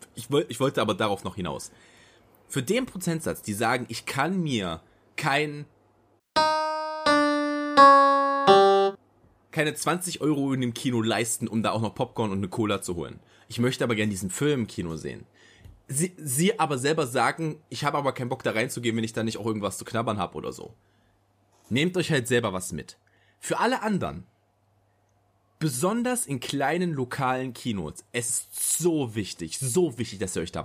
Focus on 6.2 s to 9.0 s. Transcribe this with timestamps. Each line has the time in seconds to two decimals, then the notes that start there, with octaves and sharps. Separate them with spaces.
6.36 D#4
7.06 D4
7.77 C#4
8.48 G3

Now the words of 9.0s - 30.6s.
keine 20 Euro in dem Kino leisten, um da auch noch Popcorn und eine Cola zu holen. Ich möchte aber gerne diesen Film im Kino sehen sie, sie aber selber sagen, ich habe aber keinen Bock da reinzugehen, wenn ich da nicht auch irgendwas zu knabbern habe oder so. Nehmt euch halt selber was mit. Für alle anderen, besonders in kleinen lokalen Kinos, es ist so wichtig, so wichtig, dass ihr euch da